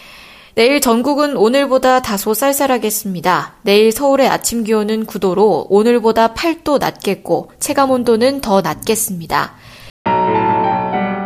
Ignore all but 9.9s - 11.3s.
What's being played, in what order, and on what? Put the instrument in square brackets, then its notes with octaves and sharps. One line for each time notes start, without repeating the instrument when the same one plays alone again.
[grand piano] B1 [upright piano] A#5
[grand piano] A2
[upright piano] A5
[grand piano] B1
[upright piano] G5
[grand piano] B1
[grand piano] G3 [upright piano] F#5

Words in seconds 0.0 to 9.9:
내일 전국은 오늘보다 다소 쌀쌀하겠습니다. 내일 서울의 아침 기온은 9도로 오늘보다 8도 낮겠고 체감 온도는 더 낮겠습니다.